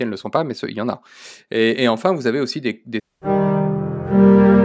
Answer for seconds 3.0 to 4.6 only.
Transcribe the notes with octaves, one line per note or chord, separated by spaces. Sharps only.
F2 C3 D#3 G3
G3 A#3